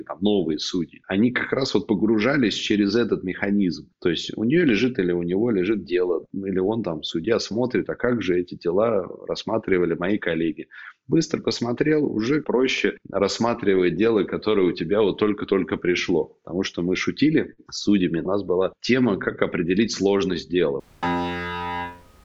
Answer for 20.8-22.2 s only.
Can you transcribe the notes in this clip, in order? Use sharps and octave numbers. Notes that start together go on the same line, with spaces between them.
F2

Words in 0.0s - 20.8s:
там новые судьи. Они как раз вот погружались через этот механизм. То есть у нее лежит или у него лежит дело, или он там, судья, смотрит, а как же эти дела рассматривали мои коллеги. Быстро посмотрел, уже проще рассматривать дело, которое у тебя вот только-только пришло. Потому что мы шутили с судьями, у нас была тема, как определить сложность дела.